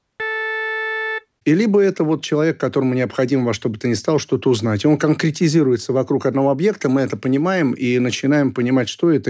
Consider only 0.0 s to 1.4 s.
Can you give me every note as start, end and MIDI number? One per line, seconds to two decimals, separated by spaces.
0.20 1.18 69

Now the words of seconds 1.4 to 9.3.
И либо это вот человек, которому необходимо во что бы то ни стало что-то узнать. И он конкретизируется вокруг одного объекта, мы это понимаем и начинаем понимать, что это.